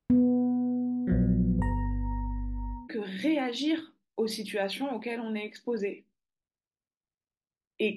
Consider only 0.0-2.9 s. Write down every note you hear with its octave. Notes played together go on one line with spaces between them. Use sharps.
B3
A#1 F3 F#3
G1 A#5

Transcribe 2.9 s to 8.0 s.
que réagir aux situations auxquelles on est exposé. Et